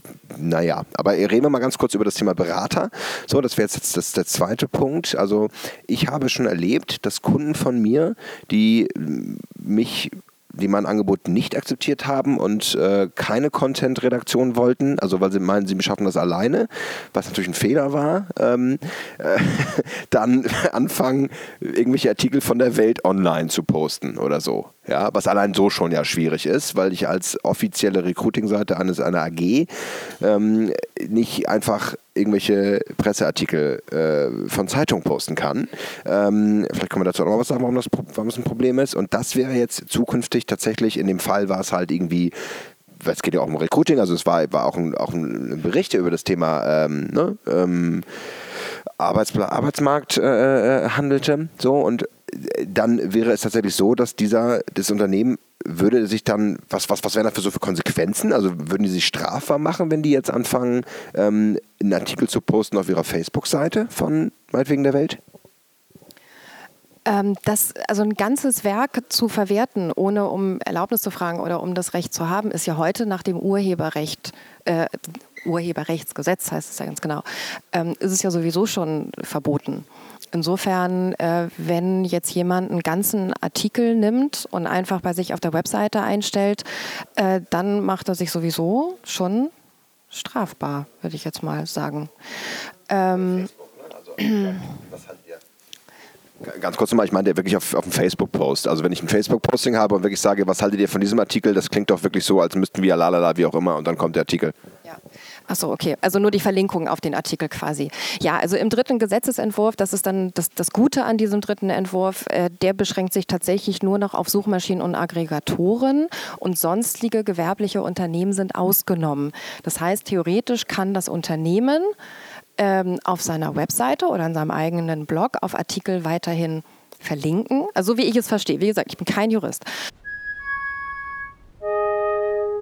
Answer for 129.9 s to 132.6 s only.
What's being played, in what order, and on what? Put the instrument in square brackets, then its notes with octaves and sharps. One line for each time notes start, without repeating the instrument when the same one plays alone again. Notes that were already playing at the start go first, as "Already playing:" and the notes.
[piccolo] G#6
[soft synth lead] C#6
[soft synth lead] G#4 [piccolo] D#5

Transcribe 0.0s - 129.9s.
naja, aber reden wir mal ganz kurz über das Thema Berater. So, das wäre jetzt das, der zweite Punkt. Also ich habe schon erlebt, dass Kunden von mir, die mich die mein Angebot nicht akzeptiert haben und äh, keine Content-Redaktion wollten, also weil sie meinen, sie schaffen das alleine, was natürlich ein Fehler war, ähm, äh, dann anfangen, irgendwelche Artikel von der Welt online zu posten oder so. Ja, was allein so schon ja schwierig ist, weil ich als offizielle Recruiting-Seite eines einer AG ähm, nicht einfach irgendwelche Presseartikel äh, von Zeitungen posten kann. Ähm, vielleicht können wir dazu auch noch was sagen, warum das, warum das ein Problem ist. Und das wäre jetzt zukünftig tatsächlich, in dem Fall war es halt irgendwie es geht ja auch um Recruiting, also es war, war auch, ein, auch ein Bericht über das Thema ähm, ne, ähm, Arbeitsmarkt äh, äh, handelte. So, und dann wäre es tatsächlich so, dass dieser, das Unternehmen würde sich dann, was, was, was wären da für so für Konsequenzen? Also würden die sich strafbar machen, wenn die jetzt anfangen, ähm, einen Artikel zu posten auf ihrer Facebook-Seite von meinetwegen der Welt? Ähm, das, also ein ganzes Werk zu verwerten, ohne um Erlaubnis zu fragen oder um das Recht zu haben, ist ja heute nach dem Urheberrecht, äh, Urheberrechtsgesetz heißt es ja ganz genau, ähm, ist es ja sowieso schon verboten. Insofern, äh, wenn jetzt jemand einen ganzen Artikel nimmt und einfach bei sich auf der Webseite einstellt, äh, dann macht er sich sowieso schon strafbar, würde ich jetzt mal sagen. Ähm, Ganz kurz nochmal, ich meine wirklich auf, auf dem Facebook-Post. Also wenn ich ein Facebook-Posting habe und wirklich sage, was haltet ihr von diesem Artikel, das klingt doch wirklich so, als müssten wir lalala, wie auch immer, und dann kommt der Artikel. Ja. Achso, okay. Also nur die Verlinkung auf den Artikel quasi. Ja, also im dritten Gesetzesentwurf, das ist dann das, das Gute an diesem dritten Entwurf, äh, der beschränkt sich tatsächlich nur noch auf Suchmaschinen und Aggregatoren und sonstige gewerbliche Unternehmen sind ausgenommen. Das heißt, theoretisch kann das Unternehmen ähm, auf seiner Webseite oder in seinem eigenen Blog auf Artikel weiterhin verlinken. Also so wie ich es verstehe. Wie gesagt, ich bin kein Jurist.